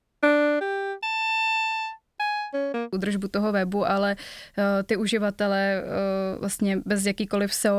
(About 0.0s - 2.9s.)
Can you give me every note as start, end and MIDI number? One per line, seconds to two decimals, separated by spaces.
0.23 0.57 62
0.61 0.93 67
1.03 1.91 81
2.20 2.47 80
2.54 2.70 61
2.74 2.84 58